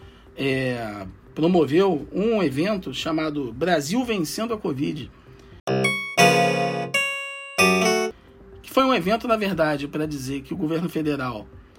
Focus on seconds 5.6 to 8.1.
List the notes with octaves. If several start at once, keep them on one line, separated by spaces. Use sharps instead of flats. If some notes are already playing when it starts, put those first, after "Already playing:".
C2
C#6
A#1 C#3 F3 C#4 B4 A5
C#5
F#2 G4 A5 D#6
A3 F#4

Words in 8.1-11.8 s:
que foi um evento, na verdade, para dizer que o governo federal